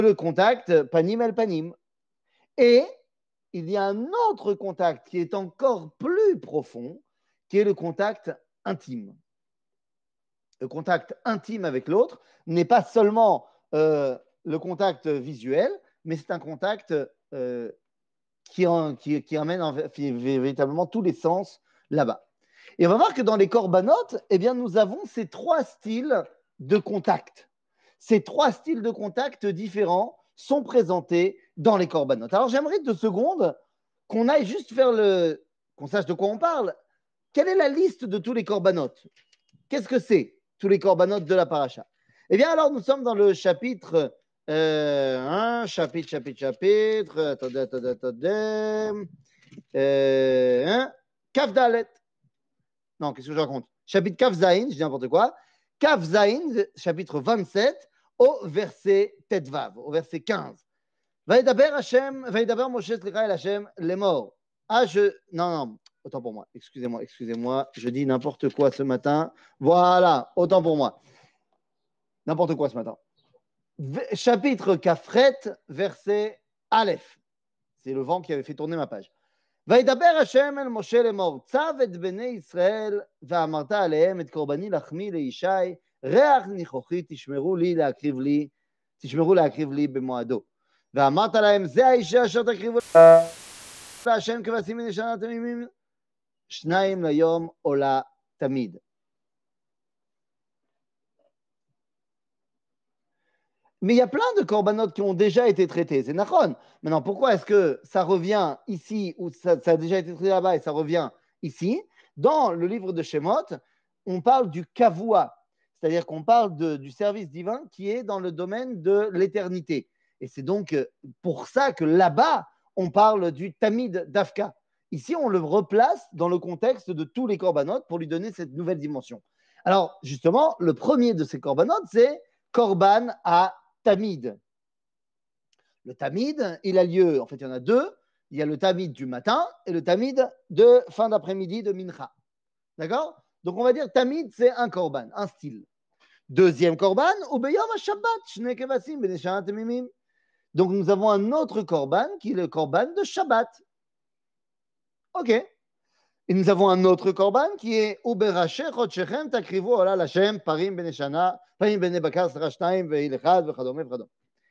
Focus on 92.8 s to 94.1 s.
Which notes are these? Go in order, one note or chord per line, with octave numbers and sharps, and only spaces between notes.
E3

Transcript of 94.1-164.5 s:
להשם כבשים מן ישנה תמימים, שניים ליום עולה תמיד. Mais il y a plein de corbanotes qui ont déjà été traités, c'est Nahon. Maintenant, pourquoi est-ce que ça revient ici, ou ça, ça, a déjà été traité là-bas et ça revient ici Dans le livre de Shemot, on parle du kavua, c'est-à-dire qu'on parle du service divin qui est dans le domaine de l'éternité. Et c'est donc pour ça que là-bas, on parle du tamid d'Afka. Ici, on le replace dans le contexte de tous les corbanotes pour lui donner cette nouvelle dimension. Alors, justement, le premier de ces corbanotes, c'est korban à tamid. Le tamid, il a lieu, en fait, il y en a deux. Il y a le tamid du matin et le tamid de fin d'après-midi de mincha. D'accord? Donc, on va dire tamid, c'est un korban, un style. Deuxième korban, ubeyom shabbat. Donc, nous avons un autre korban qui est le korban de Shabbat. Ok. Et nous avons un autre korban qui est Uberache Chodshechem Takrivu Ola Lashem Parim Beneshana, Parim Benebakar Sarashtaim Veilechad Vechadome Vechadome.